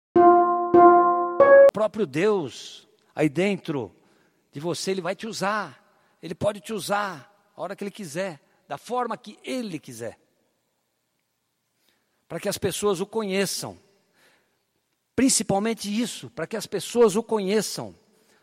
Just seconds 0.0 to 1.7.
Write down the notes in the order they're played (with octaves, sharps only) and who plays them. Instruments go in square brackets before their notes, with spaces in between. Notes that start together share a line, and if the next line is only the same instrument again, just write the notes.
[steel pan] F4
F4
C#5